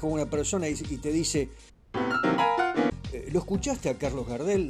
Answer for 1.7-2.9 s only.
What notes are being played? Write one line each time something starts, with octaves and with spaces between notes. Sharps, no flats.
A2 C3 B3
E6 F6
C3 D#3 E3 F#3 A#3 C4
A#4 F5 G#5 A#5 B5
F4 F#5
D3 E3 A#3 B3 C#4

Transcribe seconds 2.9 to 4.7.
eh, ¿lo escuchaste a Carlos Gardel?